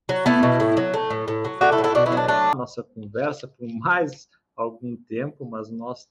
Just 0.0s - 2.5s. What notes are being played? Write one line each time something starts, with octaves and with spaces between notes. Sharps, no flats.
F#3
A3 B3 E4
B2
A2
F#3
A3
A2
A2
F#3
A3 D4 F#4
E4 A4
A2
E4 A4
B2 D4 F#4
B3 E4
F#3
D4
A3 D4